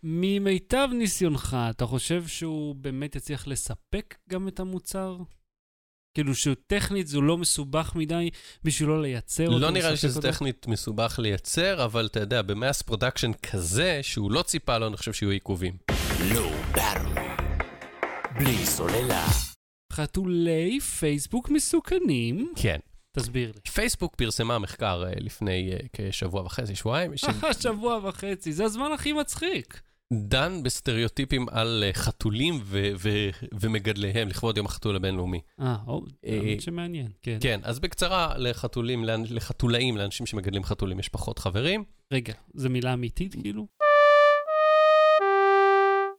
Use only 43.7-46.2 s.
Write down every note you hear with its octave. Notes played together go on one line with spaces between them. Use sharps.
D5
D#5
G4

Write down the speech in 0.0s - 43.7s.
ממיטב ניסיונך, אתה חושב שהוא באמת יצליח לספק גם את המוצר? כאילו שהוא טכנית, זה לא מסובך מדי בשבילו לייצר אותו? לא נראה לי שזה? טכנית מסובך לייצר, אבל אתה יודע, ב mass production כזה, שהוא לא ציפה לו, אני חושב שיהיו עיכובים. Low Battery. בלי סוללה. חתולי פייסבוק מסוכנים? כן. תסביר לי. פייסבוק פרסמה מחקר אה, לפני אה, כשבוע וחצי, שבועיים, שבוע וחצי, זה הזמן הכי מצחיק. שדן בסטריאוטיפים על אה, חתולים ו- ו- ומגדליהם לכבוד יום החתול הבינלאומי. אה, אה, האמת שמעניין, כן. כן, אז בקצרה, לחתולים, לחתולאים, לאנשים שמגדלים חתולים, יש פחות חברים. רגע, זו מילה אמיתית כאילו?